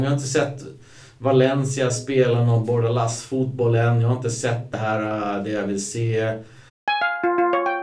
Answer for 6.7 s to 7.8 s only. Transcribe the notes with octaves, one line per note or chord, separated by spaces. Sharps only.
G#5
F5
F4
F4
C#5
G5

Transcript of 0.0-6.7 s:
Jag har inte sett Valencia spela någon Bordalas fotboll än. Jag har inte sett det här, eh, det jag vill se.